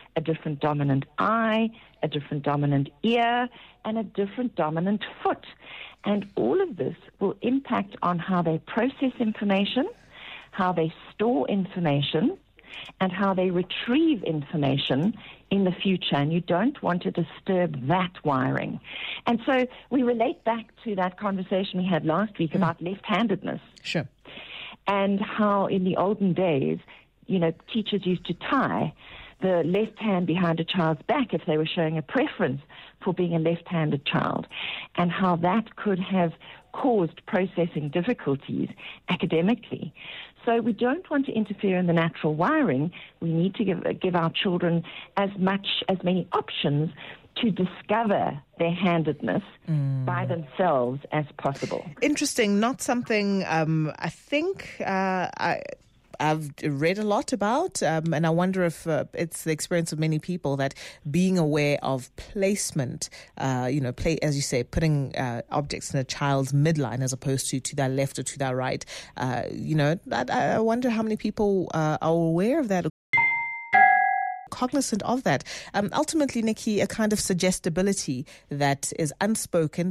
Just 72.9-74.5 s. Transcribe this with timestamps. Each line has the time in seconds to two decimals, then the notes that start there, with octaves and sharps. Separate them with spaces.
73.13 A#5 C7
73.73 F#5 G5 G#6 B6 C7